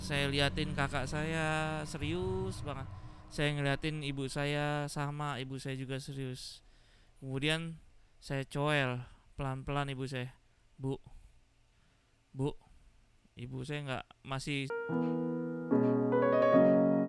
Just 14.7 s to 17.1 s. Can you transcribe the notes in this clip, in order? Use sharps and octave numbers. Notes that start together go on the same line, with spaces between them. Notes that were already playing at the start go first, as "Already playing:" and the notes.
Already playing: A#4
E3 B3
B2 G#3 C#4
B4
C#5
D#5
C#5
C#3 F#3 A#3 C#4 D#5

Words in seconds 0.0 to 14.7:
saya liatin kakak saya serius banget. Saya ngeliatin ibu saya sama ibu saya juga serius. Kemudian saya coel pelan-pelan ibu saya. Bu bu ibu saya nggak masih